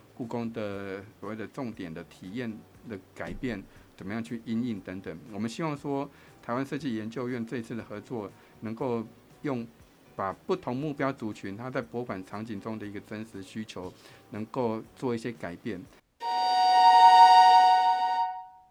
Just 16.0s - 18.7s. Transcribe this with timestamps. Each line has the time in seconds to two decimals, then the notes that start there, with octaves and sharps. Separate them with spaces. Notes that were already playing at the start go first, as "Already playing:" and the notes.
16.26 F#5 A#5